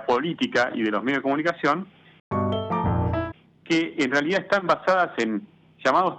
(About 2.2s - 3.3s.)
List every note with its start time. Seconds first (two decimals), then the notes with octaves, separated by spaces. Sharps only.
2.31 G2 B2 D#5 C#6
2.52 A4 E5 G7
2.70 F3 A3 A#5 D6
2.83 D#1 G#1 F2
3.13 E4